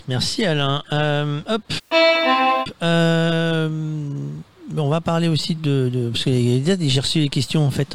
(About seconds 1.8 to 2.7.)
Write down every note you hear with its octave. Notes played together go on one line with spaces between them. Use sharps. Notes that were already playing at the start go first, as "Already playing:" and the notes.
E4
C4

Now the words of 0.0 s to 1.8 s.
Merci Alain. Euh, hop.